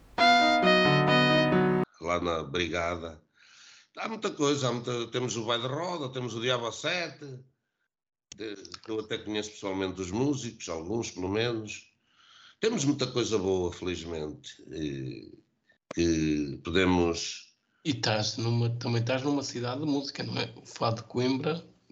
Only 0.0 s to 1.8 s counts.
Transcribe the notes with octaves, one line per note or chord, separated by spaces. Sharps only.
B3 F5
D#4
F#3 D#5
D3
B3 D#5
D#4
F#3